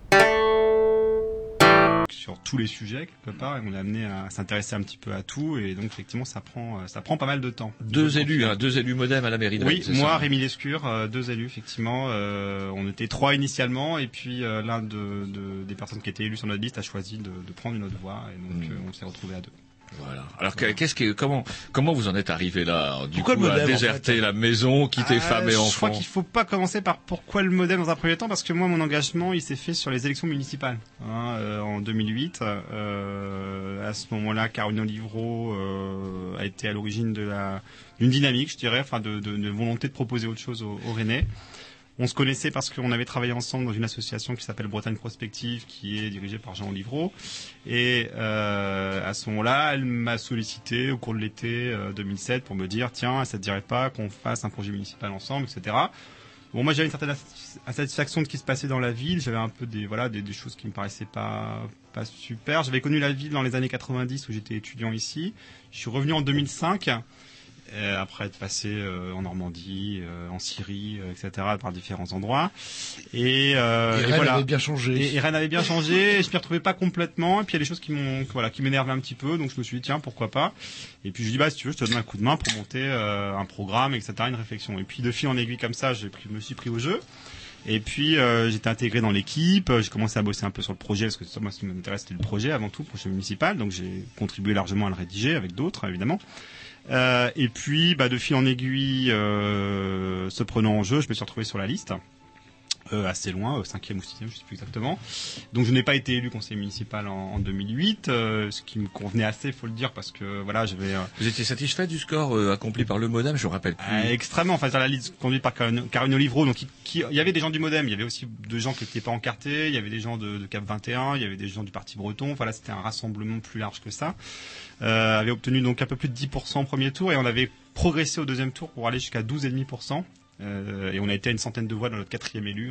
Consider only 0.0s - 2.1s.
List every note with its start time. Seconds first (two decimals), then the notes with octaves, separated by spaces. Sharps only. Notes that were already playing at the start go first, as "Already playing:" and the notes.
0.12 G3
0.20 A3
1.60 A2 E3 G3